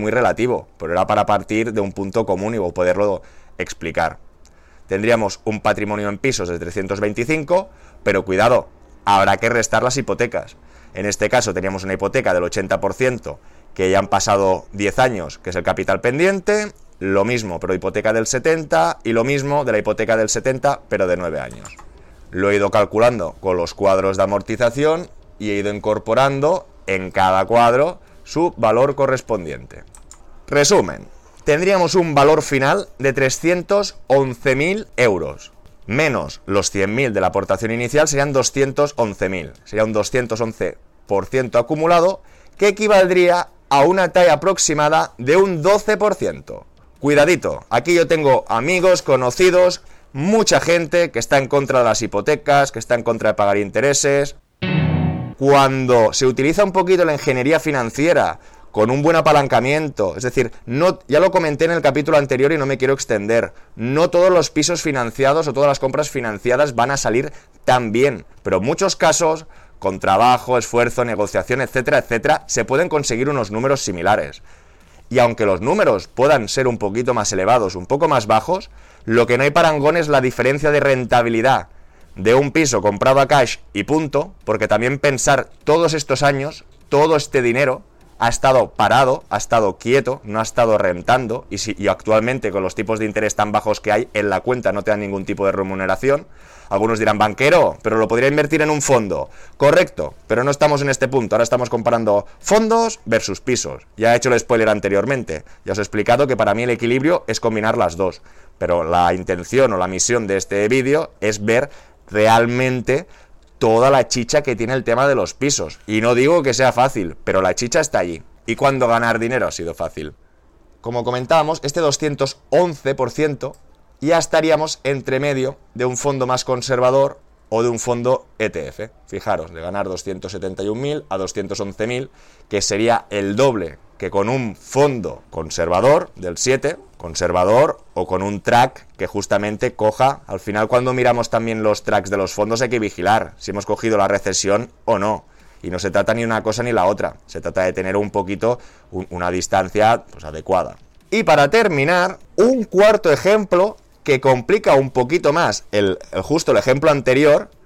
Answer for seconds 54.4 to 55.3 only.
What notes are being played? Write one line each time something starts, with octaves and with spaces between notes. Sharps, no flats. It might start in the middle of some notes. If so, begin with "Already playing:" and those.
F2 B2 D3 D#3 F#3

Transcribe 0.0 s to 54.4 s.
muy relativo, pero era para partir de un punto común y poderlo explicar. Tendríamos un patrimonio en pisos de 325, pero cuidado, habrá que restar las hipotecas. En este caso teníamos una hipoteca del 80% que ya han pasado 10 años, que es el capital pendiente, lo mismo, pero hipoteca del 70 y lo mismo de la hipoteca del 70, pero de 9 años. Lo he ido calculando con los cuadros de amortización y he ido incorporando en cada cuadro su valor correspondiente. Resumen, tendríamos un valor final de 311.000 euros menos los 100.000 de la aportación inicial serían 211.000. Sería un 211% acumulado que equivaldría a una talla aproximada de un 12%. Cuidadito, aquí yo tengo amigos, conocidos, mucha gente que está en contra de las hipotecas, que está en contra de pagar intereses.